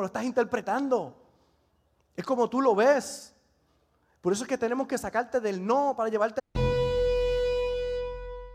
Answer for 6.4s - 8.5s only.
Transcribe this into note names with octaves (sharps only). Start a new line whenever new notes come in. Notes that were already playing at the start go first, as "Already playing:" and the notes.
F1 B4